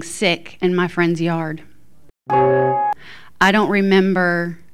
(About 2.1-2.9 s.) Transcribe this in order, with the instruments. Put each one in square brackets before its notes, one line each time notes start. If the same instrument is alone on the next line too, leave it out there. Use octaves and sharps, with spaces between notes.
[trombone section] C3 [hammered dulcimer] G#4 C#5